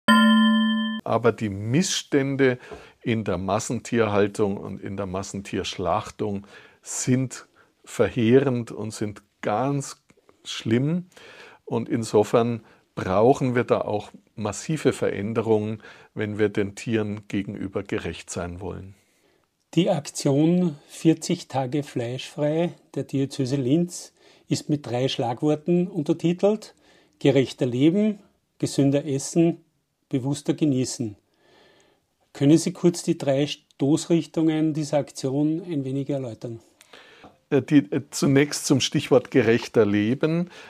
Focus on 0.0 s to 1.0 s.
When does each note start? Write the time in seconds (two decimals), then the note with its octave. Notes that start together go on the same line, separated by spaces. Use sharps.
0.08 A3 A6 G7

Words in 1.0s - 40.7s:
Aber die Missstände in der Massentierhaltung und in der Massentierschlachtung sind verheerend und sind ganz schlimm. Und insofern brauchen wir da auch massive Veränderungen, wenn wir den Tieren gegenüber gerecht sein wollen. Die Aktion 40 Tage fleischfrei der Diözese Linz ist mit drei Schlagworten untertitelt. Gerechter Leben, gesünder Essen, bewusster Genießen. Können Sie kurz die drei Stoßrichtungen dieser Aktion ein wenig erläutern? Äh, die, äh, zunächst zum Stichwort gerechter Leben.